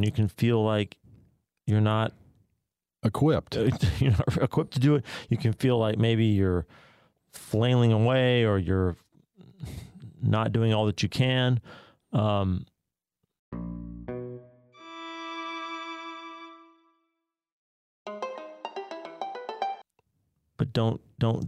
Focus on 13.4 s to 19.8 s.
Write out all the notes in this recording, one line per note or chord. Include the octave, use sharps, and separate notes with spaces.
A#1
B2
E4 D6
G#3
C5
D#4
A#5
G4
E4
E3
G5
B4
A4
G5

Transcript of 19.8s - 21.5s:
but don't don't